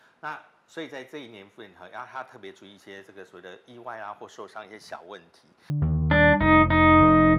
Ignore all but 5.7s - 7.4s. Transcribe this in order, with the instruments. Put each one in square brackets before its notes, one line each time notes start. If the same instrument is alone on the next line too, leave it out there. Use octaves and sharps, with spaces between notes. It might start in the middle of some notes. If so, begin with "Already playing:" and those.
Already playing: [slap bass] D3
D#2
[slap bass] G3 [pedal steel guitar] D4
[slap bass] F1 [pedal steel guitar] D#4
[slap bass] F2 [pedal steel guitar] D#4
[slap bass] F1